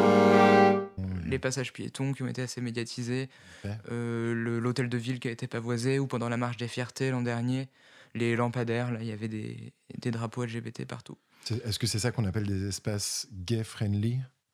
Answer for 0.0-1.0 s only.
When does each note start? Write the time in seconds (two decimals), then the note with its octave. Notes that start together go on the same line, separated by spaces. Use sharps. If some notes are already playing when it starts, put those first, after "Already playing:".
Already playing: G#2 G3 A#3
0.31 G4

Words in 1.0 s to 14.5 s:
les, passages piétons qui ont été assez médiatisés. Euh, l'hôtel de ville qui a été pavoisé, ou pendant la marche des fiertés l'an dernier, les lampadaires, là, il y avait des, des drapeaux LGBT partout. Est-ce que c'est ça qu'on appelle des espaces gay-friendly?